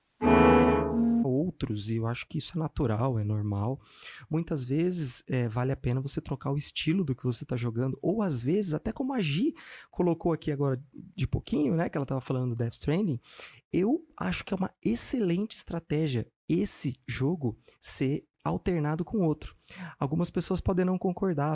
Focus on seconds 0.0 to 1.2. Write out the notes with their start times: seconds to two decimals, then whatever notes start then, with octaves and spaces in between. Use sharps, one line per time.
0.21 D#2 C#3 E3 A3 B3
0.91 A#3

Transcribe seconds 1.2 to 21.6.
outros. E eu acho que isso é natural, é normal. Muitas vezes é, vale a pena você trocar o estilo do que você está jogando ou às vezes até como a Gi colocou aqui agora de pouquinho, né? Que ela estava falando do Death Stranding eu acho que é uma excelente estratégia esse jogo ser alternado com outro. Algumas pessoas podem não concordar,